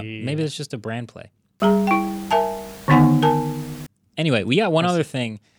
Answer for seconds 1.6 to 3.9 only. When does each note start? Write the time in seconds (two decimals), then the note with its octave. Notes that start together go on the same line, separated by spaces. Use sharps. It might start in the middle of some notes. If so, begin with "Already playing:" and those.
1.62 G3 G#4 A#5
1.87 E4 G5
2.31 A#4 E5 G#5 A5
2.88 D3 D#3 B3 D#4 F#5 G#5
3.23 A#4 G#5 A5